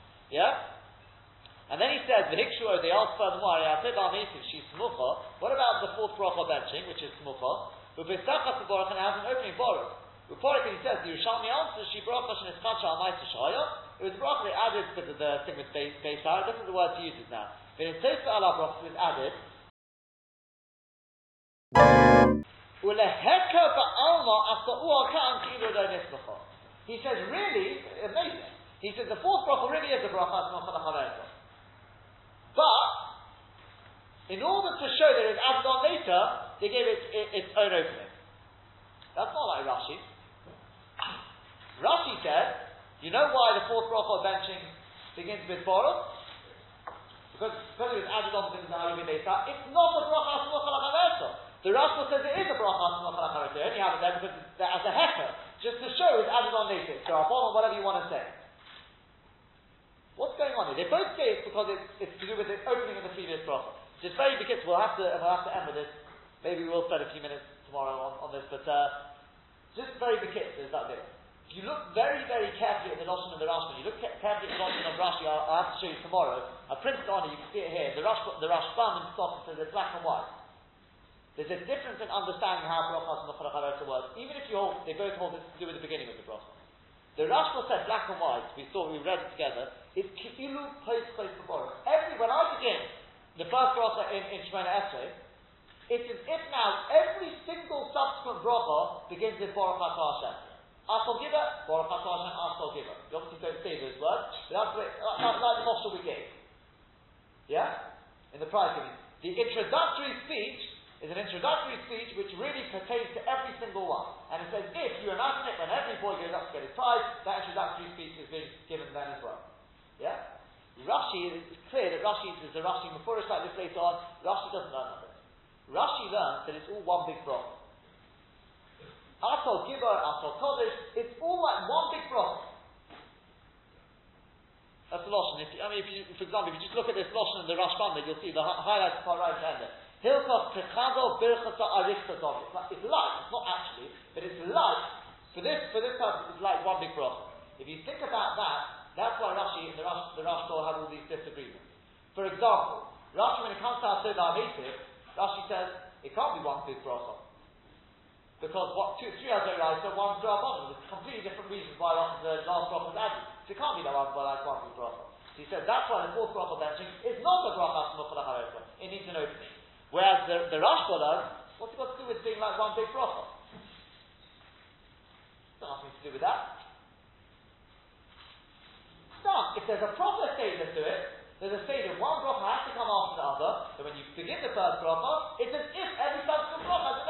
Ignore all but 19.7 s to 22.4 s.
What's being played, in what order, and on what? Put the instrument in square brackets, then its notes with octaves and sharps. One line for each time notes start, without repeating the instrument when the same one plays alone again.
[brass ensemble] D2 B2 [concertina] A#3 G#5 [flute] C5 [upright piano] D5 B5